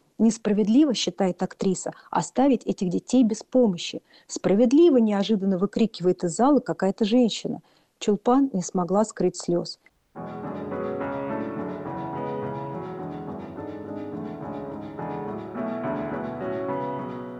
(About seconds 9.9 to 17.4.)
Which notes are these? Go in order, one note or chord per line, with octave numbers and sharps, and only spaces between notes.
F#1 E2 B2 G#3
F#1 F#2 D3 G#3 D4
B2 F#3 C#4 G#4 B4
C#2 C#3 G#3 C#4
A2 F#3 A3 D4 A4
F#1 F#2 D3
F#1 E2 C#3 E3
C#3 G#3 B3
C#2 C#3 E3
F#1 E2 C#3 F#3
E2 D3 G#3
G#1 F#2 E3
G#2 G#3 D4 A4
G#1 G#2 G#3 D4
F#1 E2 D3 A3
D2 D3 G#3 C#4
A1 G#2 G#3
E2 C#3 G#3 D4 A4
A1 A2 F#3
B1 B2 A3 E4
E1 D2 D3 A3 E4
B1 B2 A3 E4 B4
A2 F#3 C#4 F#4
C#3 F#3 B3
C#2 B2 F#3 B3